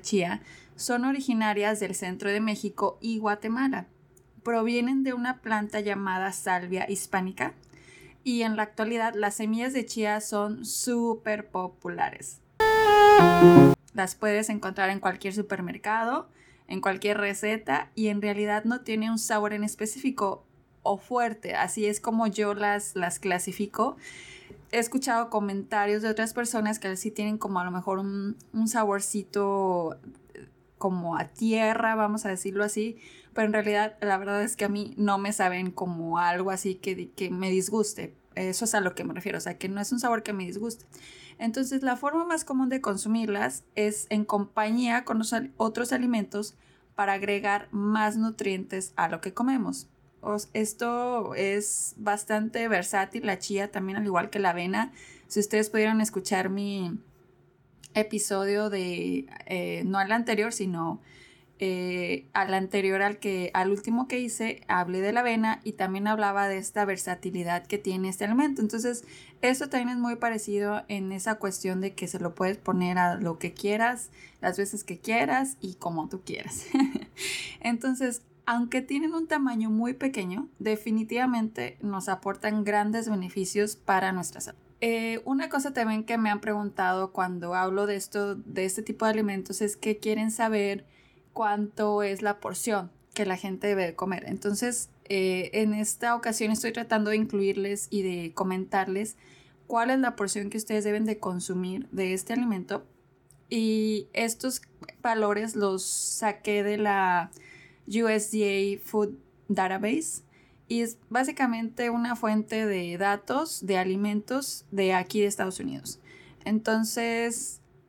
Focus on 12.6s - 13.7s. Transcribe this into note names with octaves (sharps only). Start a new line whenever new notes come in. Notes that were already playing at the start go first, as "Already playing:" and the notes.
Already playing: A4
G#4
F3 F4
F3
C#3